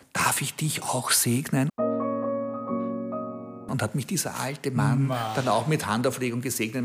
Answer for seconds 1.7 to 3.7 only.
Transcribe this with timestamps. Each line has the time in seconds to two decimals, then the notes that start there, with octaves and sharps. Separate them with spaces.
1.78 A#2 A#3 C#4 D#5 D#6
2.00 C#5 C#6
2.22 C#5 C#6
2.54 D#6
2.67 A#2 F#3 C#4 C#5 C#6
3.12 D#5 D#6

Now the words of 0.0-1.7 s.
Darf ich dich auch segnen?